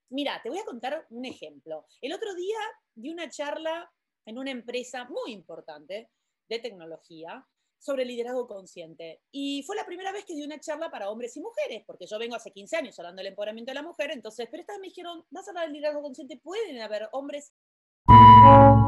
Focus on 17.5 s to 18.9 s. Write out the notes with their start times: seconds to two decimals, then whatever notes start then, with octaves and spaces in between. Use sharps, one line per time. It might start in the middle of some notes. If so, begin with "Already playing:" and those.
18.08 C2 A2 A#3 B5
18.43 C#4